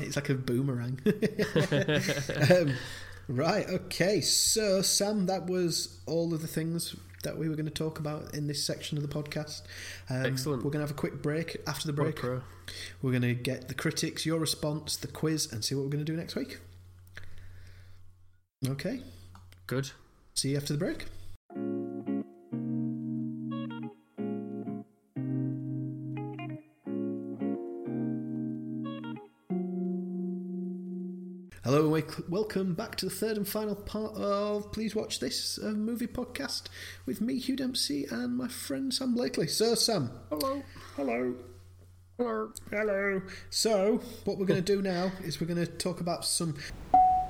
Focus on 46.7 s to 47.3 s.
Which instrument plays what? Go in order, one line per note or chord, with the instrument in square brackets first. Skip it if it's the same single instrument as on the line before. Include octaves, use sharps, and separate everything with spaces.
[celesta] F#5